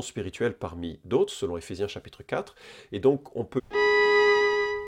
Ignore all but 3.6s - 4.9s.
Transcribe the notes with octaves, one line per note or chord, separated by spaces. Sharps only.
G#4 B5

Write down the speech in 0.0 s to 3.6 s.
spirituel parmi d'autres, selon Éphésiens chapitre 4, et donc on peut